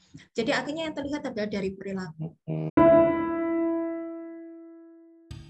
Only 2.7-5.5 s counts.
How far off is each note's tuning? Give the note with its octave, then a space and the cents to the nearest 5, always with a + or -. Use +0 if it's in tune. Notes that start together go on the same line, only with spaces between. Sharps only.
E4 +10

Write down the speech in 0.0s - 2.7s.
Jadi akhirnya yang terlihat adalah dari perilaku.